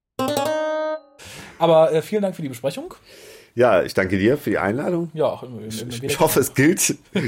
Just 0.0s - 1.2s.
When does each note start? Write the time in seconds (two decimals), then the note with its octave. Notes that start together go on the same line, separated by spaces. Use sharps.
0.19 C4
0.28 D4
0.37 C#4
0.45 D#4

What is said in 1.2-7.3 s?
Aber äh, vielen Dank für die Besprechung. Ja, ich danke dir für die Einladung. Ja, auch im, im, im, Ich, ich hoffe, es gilt.